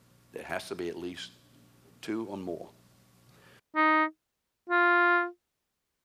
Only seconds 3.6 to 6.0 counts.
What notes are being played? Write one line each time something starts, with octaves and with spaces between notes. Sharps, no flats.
D#4
F4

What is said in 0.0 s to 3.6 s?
There has to be at least two or more.